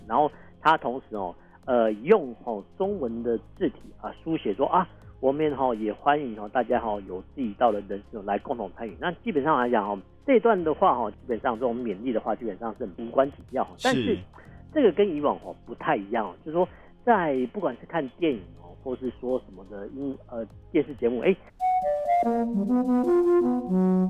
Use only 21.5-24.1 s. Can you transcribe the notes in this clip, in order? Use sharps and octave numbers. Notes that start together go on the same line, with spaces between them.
F#5
D5
F5
A#3
G3
B3
B3
F4
F4
B3
F#3